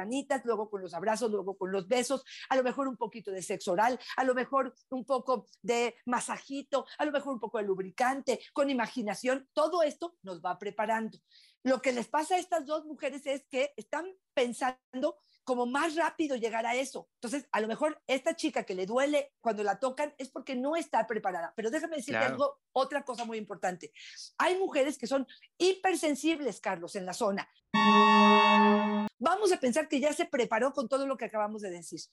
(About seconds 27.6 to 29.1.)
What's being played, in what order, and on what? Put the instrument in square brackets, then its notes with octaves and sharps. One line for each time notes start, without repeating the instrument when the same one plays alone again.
[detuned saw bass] G#3 [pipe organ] A5 A#5 C#6